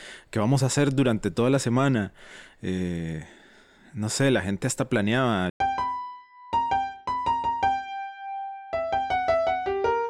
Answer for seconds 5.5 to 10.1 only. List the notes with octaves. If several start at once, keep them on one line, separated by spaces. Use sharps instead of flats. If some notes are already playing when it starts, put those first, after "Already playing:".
G5
B5
A#5
G5
B5
A#5
A#5
G5
E5
G5
F#5
E5
F#5
G4
A#4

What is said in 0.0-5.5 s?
¿qué vamos a hacer durante toda la semana? Eh, no sé, la gente hasta planeaba.